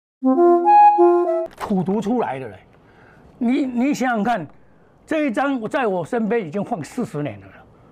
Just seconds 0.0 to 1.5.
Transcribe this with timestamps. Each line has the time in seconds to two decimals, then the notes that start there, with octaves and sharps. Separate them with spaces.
0.23 C4
0.36 F4
0.65 G#5
0.98 F4
1.26 E5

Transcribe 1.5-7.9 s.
苦读出来的嘞。你你想想看，这一张我在我身边已经放四十年了，